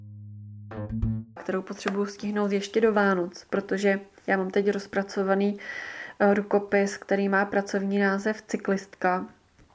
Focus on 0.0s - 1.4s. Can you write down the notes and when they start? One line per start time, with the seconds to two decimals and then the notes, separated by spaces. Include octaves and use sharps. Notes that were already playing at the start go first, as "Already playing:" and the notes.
Already playing: G#2
0.71 A2
0.76 G#2
0.89 A2
1.02 A2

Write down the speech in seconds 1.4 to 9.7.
kterou potřebuji stihnout ještě do Vánoc, protože já mám teď rozpracovaný o, rukopis, který má pracovní název Cyklistka.